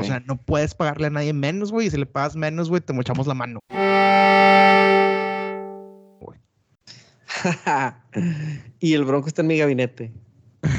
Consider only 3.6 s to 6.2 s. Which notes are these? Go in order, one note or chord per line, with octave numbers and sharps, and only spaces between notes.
G3 G4 A4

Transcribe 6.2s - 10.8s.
güey. y el bronco está en mi gabinete.